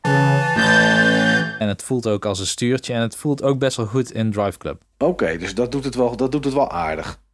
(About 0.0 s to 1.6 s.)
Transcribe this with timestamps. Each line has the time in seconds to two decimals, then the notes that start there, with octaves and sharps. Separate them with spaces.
0.05 C#3 E3 A5
0.56 A1 G6 A6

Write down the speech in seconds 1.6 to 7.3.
En het voelt ook als een stuurtje en het voelt ook best wel goed in Drive Club. Oké, dus dat doet, het wel, dat doet het wel aardig.